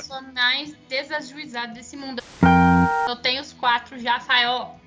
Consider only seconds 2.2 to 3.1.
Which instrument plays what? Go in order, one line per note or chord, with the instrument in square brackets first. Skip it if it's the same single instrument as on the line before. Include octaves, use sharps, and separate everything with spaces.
[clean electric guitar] F2 [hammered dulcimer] A#4 G5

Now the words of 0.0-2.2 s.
pessoa mais desajuizada desse mundo.